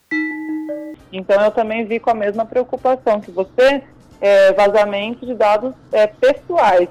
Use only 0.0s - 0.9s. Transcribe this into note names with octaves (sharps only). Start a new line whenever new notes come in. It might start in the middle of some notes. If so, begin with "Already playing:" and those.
D#4 B6
D#4
D#4
D5